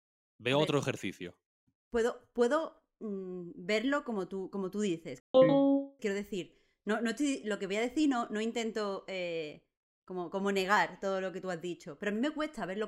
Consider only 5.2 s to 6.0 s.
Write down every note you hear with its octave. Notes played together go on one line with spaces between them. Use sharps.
C4
D#3
C#4